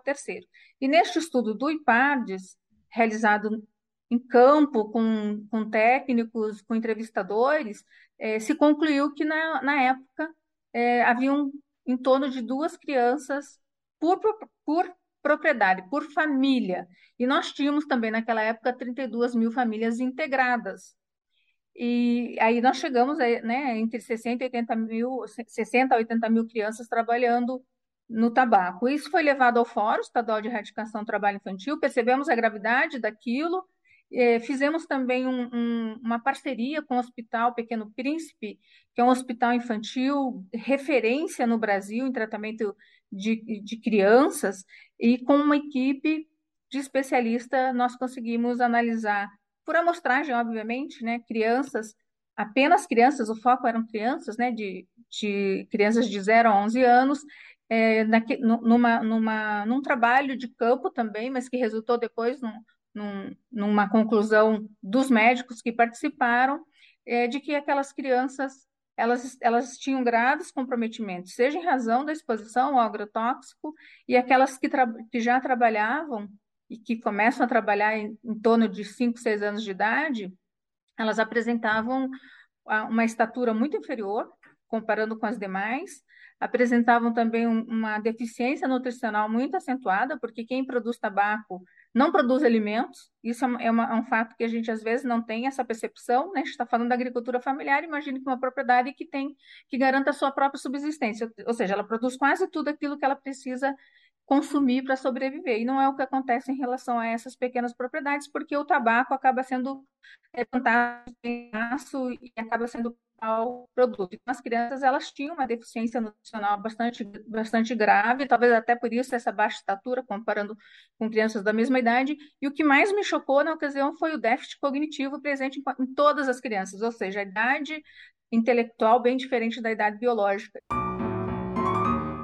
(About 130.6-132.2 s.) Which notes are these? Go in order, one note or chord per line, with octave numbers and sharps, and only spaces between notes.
B1 D6
A2 F#3 A3
B1
A2 F#3 A3 C6
C#6
D6
D#2 D#6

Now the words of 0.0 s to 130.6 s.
terceiro. E neste estudo do IPARDES, realizado em campo, com, com técnicos, com entrevistadores, é, se concluiu que na, na época é, haviam em torno de duas crianças por, por propriedade, por família. E nós tínhamos também naquela época 32 mil famílias integradas. E aí nós chegamos né, entre 60 e 80 mil, 60 a 80 mil crianças trabalhando no tabaco. Isso foi levado ao Fórum Estadual de Erradicação do Trabalho Infantil, percebemos a gravidade daquilo, eh, fizemos também um, um, uma parceria com o Hospital Pequeno Príncipe, que é um hospital infantil referência no Brasil em tratamento de, de crianças, e com uma equipe de especialista nós conseguimos analisar por amostragem, obviamente, né, crianças, apenas crianças, o foco eram crianças, né, de, de crianças de 0 a 11 anos, é, numa, numa, num trabalho de campo também, mas que resultou depois num, num, numa conclusão dos médicos que participaram, é, de que aquelas crianças elas, elas tinham graves comprometimentos, seja em razão da exposição ao agrotóxico, e aquelas que, que já trabalhavam e que começam a trabalhar em, em torno de 5, 6 anos de idade, elas apresentavam uma estatura muito inferior, comparando com as demais, apresentavam também uma deficiência nutricional muito acentuada, porque quem produz tabaco não produz alimentos, isso é, uma, é, um fato que a gente às vezes não tem essa percepção, né? A gente está falando da agricultura familiar, imagine que uma propriedade que tem, que garanta a sua própria subsistência, ou seja, ela produz quase tudo aquilo que ela precisa consumir para sobreviver. E não é o que acontece em relação a essas pequenas propriedades, porque o tabaco acaba sendo plantado em aço e acaba sendo ao produto. Então, as crianças elas tinham uma deficiência nutricional bastante, bastante grave, talvez até por isso essa baixa estatura, comparando com crianças da mesma idade. E o que mais me chocou na ocasião foi o déficit cognitivo presente em, em todas as crianças, ou seja, a idade intelectual bem diferente da idade biológica.